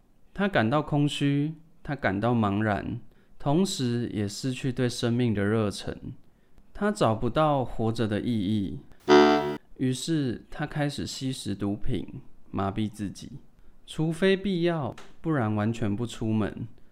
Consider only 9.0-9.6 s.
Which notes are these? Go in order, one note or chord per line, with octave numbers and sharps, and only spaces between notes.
D2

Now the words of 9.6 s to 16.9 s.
于是他开始吸食毒品，麻痹自己。除非必要，不然完全不出门。